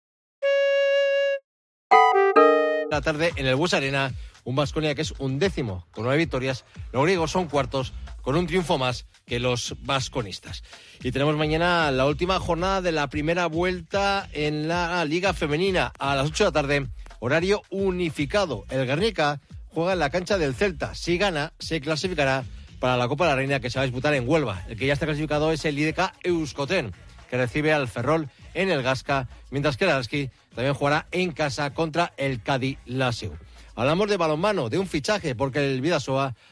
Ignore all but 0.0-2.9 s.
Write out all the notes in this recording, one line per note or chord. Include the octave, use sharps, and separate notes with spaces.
C#5
A4 F#5 G5 B5
G4
D4 A4 A#4 D#5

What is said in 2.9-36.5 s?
la tarde en el Bus Arena. Un Vasconia que es un décimo con nueve victorias. Los griegos son cuartos con un triunfo más que los vasconistas. Y tenemos mañana la última jornada de la primera vuelta en la Liga Femenina a las ocho de la tarde. Horario unificado. El Guernica juega en la cancha del Celta. Si gana, se clasificará para la Copa de la Reina que se va a disputar en Huelva. El que ya está clasificado es el IDK Euskotén, que recibe al Ferrol en el Gasca, mientras que el también jugará en casa contra el Cádiz Laseu. Hablamos de balonmano, de un fichaje, porque el Vidasoa